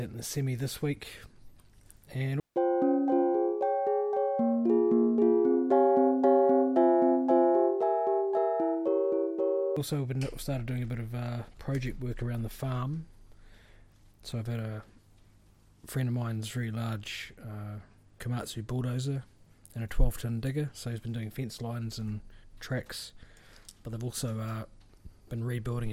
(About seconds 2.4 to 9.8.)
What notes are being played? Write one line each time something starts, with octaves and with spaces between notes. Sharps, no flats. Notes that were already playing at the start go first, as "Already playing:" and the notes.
F4 C5 G5
C#4
F4 C5 G5
G#4
C#5 G5
G#4
C#5 G5
A#3
F4 G#4
A#3
F4 G#4
C4
G4 C#5 F5 G#5
C4
G4 C#5 F5 G#5
C4
F4 C5 E5 G#5
C4
F4 C5 E5 G#5
G4
A#4 E5 G#5
G4
A#4 E5 G#5
E4
G4 A#4 C#5
E4
G4 A#4 C#5